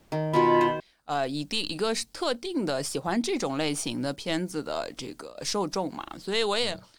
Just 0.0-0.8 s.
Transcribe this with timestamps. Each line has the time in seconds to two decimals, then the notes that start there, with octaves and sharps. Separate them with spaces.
0.12 D#3
0.33 B2 D#3 F4 F#5 B5
0.61 C5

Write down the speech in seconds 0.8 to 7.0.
呃一定一个特定的喜欢这种类型的片子的这个受众嘛，所以我也。